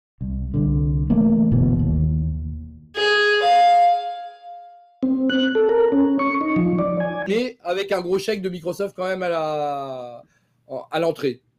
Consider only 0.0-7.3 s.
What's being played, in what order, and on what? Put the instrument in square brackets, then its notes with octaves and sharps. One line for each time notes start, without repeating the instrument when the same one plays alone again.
[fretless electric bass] C2
C2 D3
E3 A3 A#3
G1 B2 E3
D#2
[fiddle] G#4
F5
[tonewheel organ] C4
F#6
A4
A#4
C#4
C#6
D#4
F3
D5
G#5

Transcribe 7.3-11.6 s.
mais avec un gros chèque de Microsoft quand même à la à l'entrée.